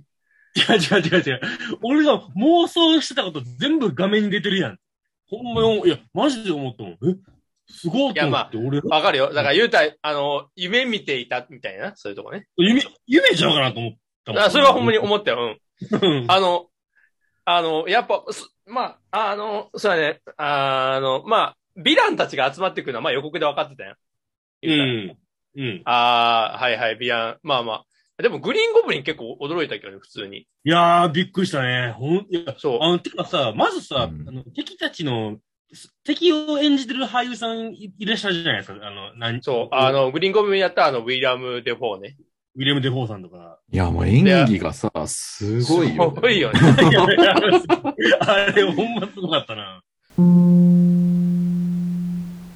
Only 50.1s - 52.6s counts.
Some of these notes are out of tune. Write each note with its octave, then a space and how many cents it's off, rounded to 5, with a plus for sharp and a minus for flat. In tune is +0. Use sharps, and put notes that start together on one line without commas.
F3 +10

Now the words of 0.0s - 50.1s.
違う違う違う違う。俺が妄想してたこと全部画面に出てるやん。ほんまよ、いや、マジで思ったもん。え？すごいと思って、俺、わかるよ。だから言うたら、あの、夢見ていたみたいな、そういうとこね。夢、夢ちゃうかなと思ったもん。あそれはほんまに思ったよ。うん。うん。あの、あの、やっぱ、すまあ、あの、そうやね、あの、まあ、ヴィランたちが集まってくるのは、まあ予告で分かってたやん。うん。うん。ああ、はいはい、ヴィラン。まあまあ。でも、グリーンゴブリン結構驚いたけどね、普通に。いやー、びっくりしたね。ほん、いや、そう。あの、てかさ、まずさ、うんあの、敵たちの、敵を演じてる俳優さんいいらっしゃるじゃないですか。あの、なんそう、あ、の、グリーンゴブリンやったあの、ウィリアム・デフォーね。ウィレム・デフォーさんとか。いや、もう演技がさ、すごいよ、すごいよね。あれ、ほんますごかったな。